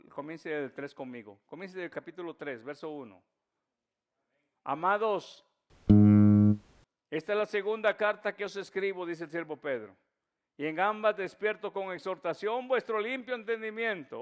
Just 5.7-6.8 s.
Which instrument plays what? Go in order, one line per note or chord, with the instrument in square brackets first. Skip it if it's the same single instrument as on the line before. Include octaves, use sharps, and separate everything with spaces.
[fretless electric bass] G#2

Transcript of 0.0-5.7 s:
Comience del 3 conmigo. Comience del capítulo 3, verso 1. Amados,